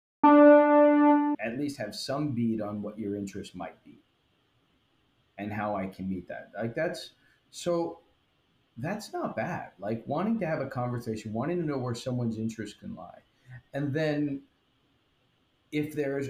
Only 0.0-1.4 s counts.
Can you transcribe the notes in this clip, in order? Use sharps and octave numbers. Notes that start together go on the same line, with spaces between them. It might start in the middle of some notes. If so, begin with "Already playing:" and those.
D4